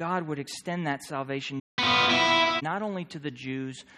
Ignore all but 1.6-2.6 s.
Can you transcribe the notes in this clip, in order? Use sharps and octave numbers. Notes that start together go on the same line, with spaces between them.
B3 F4
E4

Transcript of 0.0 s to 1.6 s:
God would extend that salvation